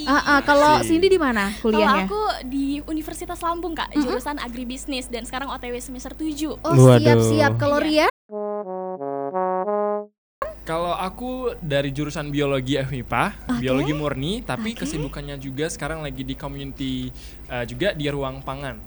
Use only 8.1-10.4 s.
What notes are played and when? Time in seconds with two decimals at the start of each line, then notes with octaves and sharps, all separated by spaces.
8.32 G#3
8.65 F#3
8.98 C#3
9.32 F#3
9.65 G#3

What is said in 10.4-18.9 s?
Rian Kalau aku dari jurusan biologi FMIPA, biologi murni, tapi kesibukannya juga sekarang lagi di community uh, juga di ruang pangan.